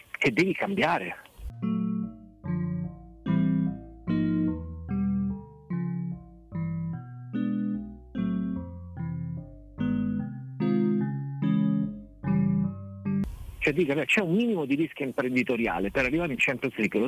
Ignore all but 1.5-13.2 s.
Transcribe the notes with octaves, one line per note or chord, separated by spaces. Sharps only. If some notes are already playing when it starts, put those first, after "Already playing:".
Already playing: A#2
F#3 A3
G#1
F#2 D3 F3
A1
A2 E3 G3 C4
A1
G#2 F3 A#3 D#4
E2
B2 G3
D2
C#3 F3
A1
G2 E3
B2
G#3 B3 D4
B1
A2 F#3 A3 C4
F2
C3 E3
G1
G2 D#3 G#3 B3
C3
D#3 G#3 C4 F4
C#3
E3 G#3 C#4
G1
F#2 C#3 E3 G3
G2
D3 G3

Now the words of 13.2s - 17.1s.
Cioè, dica, beh, c'è un minimo di rischio imprenditoriale per arrivare in Champions League, lo